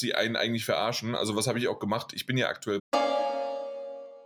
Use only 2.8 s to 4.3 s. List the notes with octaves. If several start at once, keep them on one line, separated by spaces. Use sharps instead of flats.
A#3 C#4 D5 F5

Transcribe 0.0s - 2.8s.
sie einen eigentlich verarschen. Also was habe ich auch gemacht? Ich bin ja aktuell